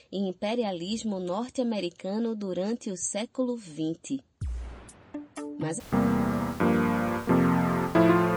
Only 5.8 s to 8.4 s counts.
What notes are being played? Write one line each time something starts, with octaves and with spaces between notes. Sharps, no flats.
E2 C3 G3 A#3
G2 F3 A#3
F2 C3 F3 A#3
A2 F3 A3 E4
F4